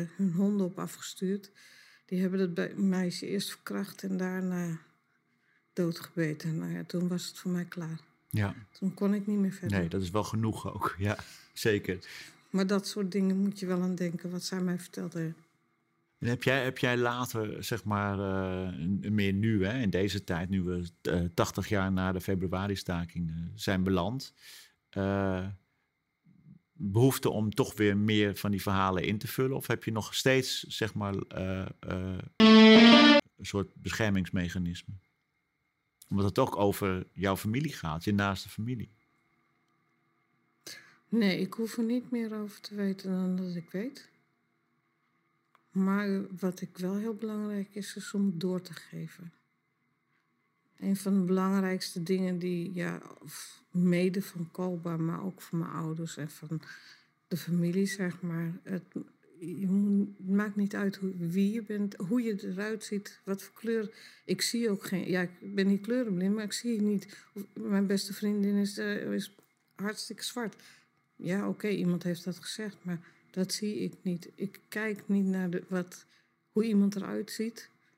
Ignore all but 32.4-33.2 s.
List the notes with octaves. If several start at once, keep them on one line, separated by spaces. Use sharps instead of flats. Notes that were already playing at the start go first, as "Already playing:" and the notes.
Already playing: A3
A#3
D4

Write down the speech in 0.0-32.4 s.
hun honden op afgestuurd. Die hebben dat meisje eerst verkracht en daarna doodgebeten. Nou ja, toen was het voor mij klaar. Ja, Toen kon ik niet meer verder. nee, dat is wel genoeg ook. Ja, zeker. Maar dat soort dingen moet je wel aan denken, wat zij mij vertelde. En heb jij, heb jij later, zeg maar, eh, meer nu, hè, in deze tijd, nu we eh, 80 jaar na de februari-staking eh, zijn beland, eh, behoefte om toch weer meer van die verhalen in te vullen? Of heb je nog steeds, zeg maar, een